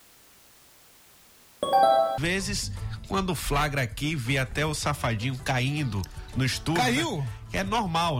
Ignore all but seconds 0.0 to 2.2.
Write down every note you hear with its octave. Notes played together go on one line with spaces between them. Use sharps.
C#5
G5
E5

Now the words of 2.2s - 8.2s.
vezes quando flagra aqui, vê até o safadinho caindo no estúdio. Caiu? né? É normal,